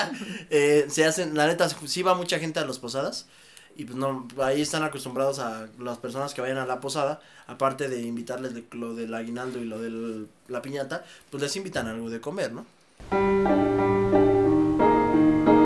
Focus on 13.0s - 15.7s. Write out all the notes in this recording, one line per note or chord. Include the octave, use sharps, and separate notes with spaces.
G3
D4 G4
G3
D4 G4
D#3
A#3 D#4 G#4
D#3
A#3 D#4 G#4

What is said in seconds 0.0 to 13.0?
eh, se hacen, la neta, sí va mucha gente a las posadas. Y pues no, ahí están acostumbrados a las personas que vayan a la posada, aparte de invitarles de- lo del aguinaldo y lo de la piñata, pues les invitan algo de comer, ¿no?